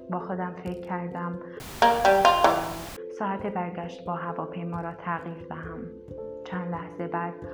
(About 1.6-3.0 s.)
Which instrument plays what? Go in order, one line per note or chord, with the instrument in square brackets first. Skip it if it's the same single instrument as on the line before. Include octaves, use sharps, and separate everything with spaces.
[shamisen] A#3
G3
F4
E3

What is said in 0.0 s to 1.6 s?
با خودم فکر کردم